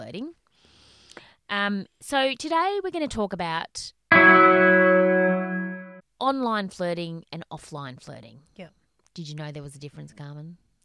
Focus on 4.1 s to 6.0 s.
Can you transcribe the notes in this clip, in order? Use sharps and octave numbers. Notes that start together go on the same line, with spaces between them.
F#3 E4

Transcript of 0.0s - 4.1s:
flirting. Um, so today we're going to talk about